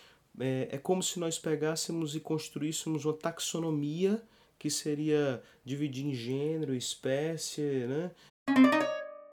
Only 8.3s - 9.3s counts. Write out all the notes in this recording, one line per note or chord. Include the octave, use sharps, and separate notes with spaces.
C#4
C4
D5
D#4
C#5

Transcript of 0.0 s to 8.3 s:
É, é como se nós pegássemos e construíssemos uma taxonomia que seria dividir em gênero, espécie, né?